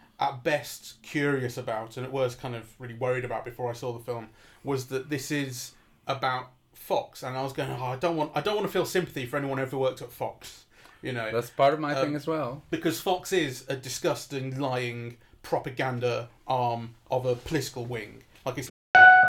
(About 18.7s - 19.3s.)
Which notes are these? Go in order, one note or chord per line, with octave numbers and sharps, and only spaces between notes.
F#5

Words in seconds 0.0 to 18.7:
at best curious about and at worst kind of really worried about before I saw the film was that this is about Fox, and I was going, oh, I don't want, I don't want to feel sympathy for anyone who ever worked at Fox, you know, That's part of my Um, thing as well. because Fox is a disgusting, lying propaganda arm of a political wing. Like it's